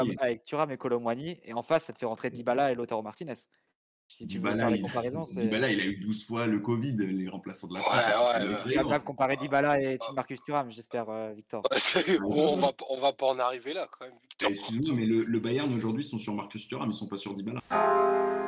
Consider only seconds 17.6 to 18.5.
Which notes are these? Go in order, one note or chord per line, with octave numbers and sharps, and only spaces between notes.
C3 F3 G#3 C4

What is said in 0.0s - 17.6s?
avec Thuram et Colomwani, et en face, ça te fait rentrer Dybala et Lautaro Martinez. Si tu veux Dybala, faire les il- comparaisons, c'est. Dybala, il a eu 12 fois le Covid, les remplaçants de la France. ouais, Le ouais. Tu vas pas comparer Dybala et Marcus Thuram, j'espère, euh, Victor. Bon, on va on va pas en arriver là quand même, Victor. Excuse-moi, mais le, le Bayern aujourd'hui sont sur Marcus Thuram, ils sont pas sur Dybala.